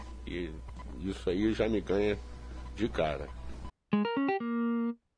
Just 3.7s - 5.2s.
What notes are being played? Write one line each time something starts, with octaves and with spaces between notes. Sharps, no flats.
G#3
A#4
C#4
G4
A#3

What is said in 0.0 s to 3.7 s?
E isso aí já me ganha de cara.